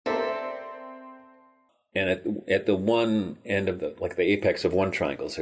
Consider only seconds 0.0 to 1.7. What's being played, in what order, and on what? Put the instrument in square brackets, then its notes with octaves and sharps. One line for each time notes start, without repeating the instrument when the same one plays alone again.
[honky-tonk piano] C4 [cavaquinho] A4 [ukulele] A#4 D5 E5